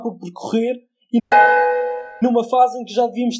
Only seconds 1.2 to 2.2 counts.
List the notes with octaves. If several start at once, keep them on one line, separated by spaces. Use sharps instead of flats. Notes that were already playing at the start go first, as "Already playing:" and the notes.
B4 C5 D#5 G#5